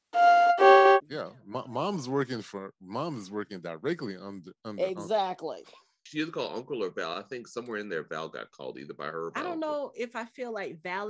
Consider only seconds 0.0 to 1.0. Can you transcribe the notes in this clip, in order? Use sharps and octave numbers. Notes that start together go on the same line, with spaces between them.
F5
G4 C#5